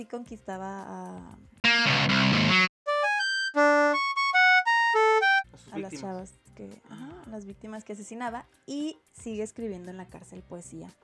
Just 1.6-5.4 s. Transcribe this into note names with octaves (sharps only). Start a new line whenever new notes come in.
A#3
C#2 B2
C2
D#2 G#2
F#3
D5
G#5
G6
D4
C#6
C#6
F#5
A#5
A4
G5